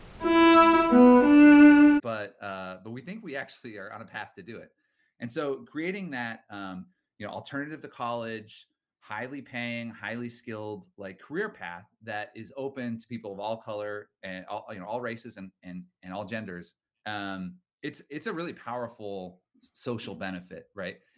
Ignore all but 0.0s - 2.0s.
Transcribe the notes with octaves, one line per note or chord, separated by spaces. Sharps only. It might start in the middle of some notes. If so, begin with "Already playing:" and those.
E4
B3
D4